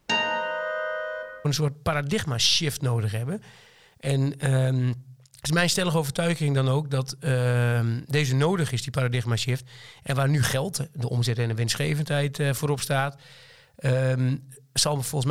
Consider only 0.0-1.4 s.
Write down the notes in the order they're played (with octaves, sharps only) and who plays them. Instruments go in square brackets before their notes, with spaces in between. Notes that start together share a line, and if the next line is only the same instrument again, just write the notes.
[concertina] B4 C5 D#5 [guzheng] A#5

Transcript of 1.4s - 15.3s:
een soort paradigma shift nodig hebben. En ehm, het is mijn stellige overtuiging dan ook dat ehm, deze nodig is, die paradigma shift. En waar nu geld, de omzet en de winstgevendheid voorop staat, ehm, zal volgens